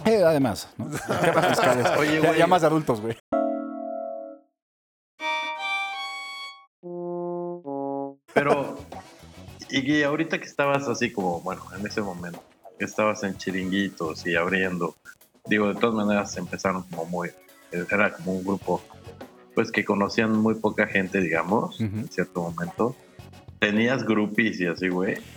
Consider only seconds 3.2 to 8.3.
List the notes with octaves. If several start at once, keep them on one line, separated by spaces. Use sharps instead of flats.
A#3 C#4 D#4 C#5 E5 F5
D#4 D6
G5 D6
C#6
F3
C#3